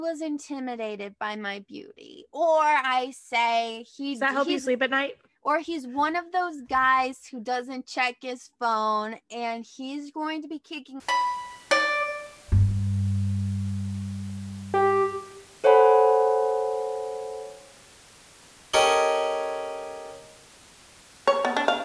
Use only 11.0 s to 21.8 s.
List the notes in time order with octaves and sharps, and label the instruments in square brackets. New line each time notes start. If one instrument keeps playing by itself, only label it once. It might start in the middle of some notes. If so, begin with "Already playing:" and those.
[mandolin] B5
D5
[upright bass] G2
[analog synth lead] G4
[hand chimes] A4 C5 C#5 F#5 G#5 B5
[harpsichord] C#4 G4 A4 A#4 C#5 D#5
[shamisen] C#5
B3
D4
F5